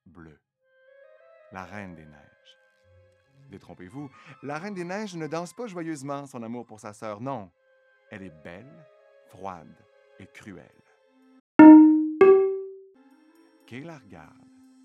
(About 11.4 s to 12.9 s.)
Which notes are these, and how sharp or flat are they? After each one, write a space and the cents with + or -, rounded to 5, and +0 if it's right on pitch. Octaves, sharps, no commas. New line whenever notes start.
D#4 -5
G4 -25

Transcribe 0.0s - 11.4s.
bleue. La Reine des Neiges. Détrompez-vous, la Reine des Neiges ne danse pas joyeusement son amour pour sa sœur, non. Elle est belle, froide et cruelle.